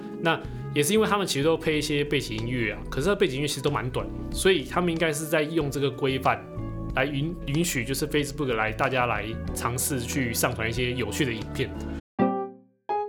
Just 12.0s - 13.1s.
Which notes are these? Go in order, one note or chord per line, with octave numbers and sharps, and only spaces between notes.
A#2 G3 C4 G4 G5
G#4 G#5